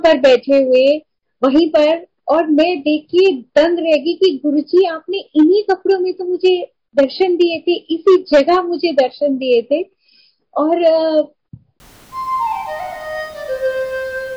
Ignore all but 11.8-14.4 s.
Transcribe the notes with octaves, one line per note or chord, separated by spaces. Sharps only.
C6
C6
A#5
A5
G5
D#5
F#5
D#5
D5
C5
C5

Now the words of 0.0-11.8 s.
पर बैठे हुए वहीं पर और मैं देखिए दंग रहेगी कि गुरु जी आपने इन्हीं कपड़ों में तो मुझे दर्शन दिए थे इसी जगह मुझे दर्शन दिए थे। और